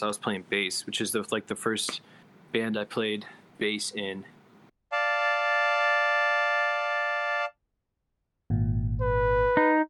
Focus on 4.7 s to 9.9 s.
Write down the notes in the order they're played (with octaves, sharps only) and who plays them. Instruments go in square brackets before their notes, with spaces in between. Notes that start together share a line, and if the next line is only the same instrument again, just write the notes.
[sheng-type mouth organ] D5 F5 A5
[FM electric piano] G#1 A#2
[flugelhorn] B4
[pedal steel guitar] D#4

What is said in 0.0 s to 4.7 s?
I was playing bass, which is the like the first band I played bass in.